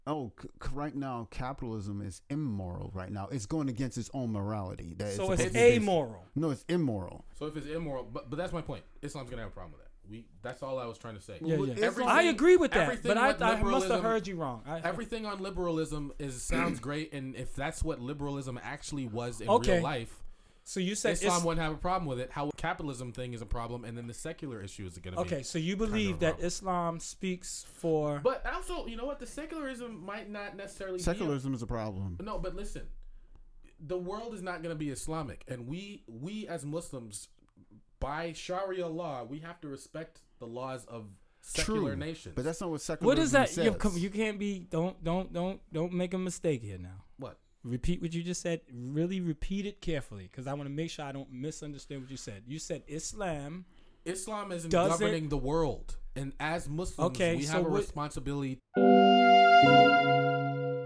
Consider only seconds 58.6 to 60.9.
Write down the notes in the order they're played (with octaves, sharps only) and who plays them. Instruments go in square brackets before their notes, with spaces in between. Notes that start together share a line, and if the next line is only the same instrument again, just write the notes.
[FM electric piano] G3 B3 [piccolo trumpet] F5
[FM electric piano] C#3 B4